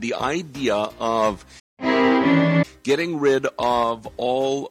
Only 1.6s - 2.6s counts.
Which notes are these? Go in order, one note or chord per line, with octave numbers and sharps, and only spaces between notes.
C4 E4 G4 G#4 A#4
D#3 E3 C#4 D4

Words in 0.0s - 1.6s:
the idea of